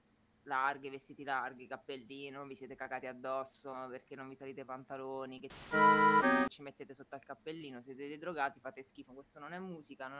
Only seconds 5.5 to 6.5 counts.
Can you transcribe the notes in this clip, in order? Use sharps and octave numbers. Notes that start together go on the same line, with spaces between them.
D#3 G#3 A4 A#4 B5
F#3 B3 C4 D#4 G4 C#5